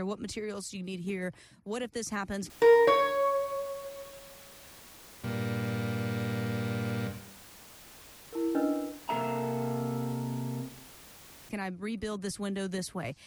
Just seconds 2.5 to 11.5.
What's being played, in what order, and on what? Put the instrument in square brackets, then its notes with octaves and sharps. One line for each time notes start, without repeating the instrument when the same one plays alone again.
[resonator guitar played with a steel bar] A#4
C#5
[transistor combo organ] G2 A#2
[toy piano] E4 A#4
C#4 D4 B4 D#5 E6
[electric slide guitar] C3 A#3 A4 E5 A#5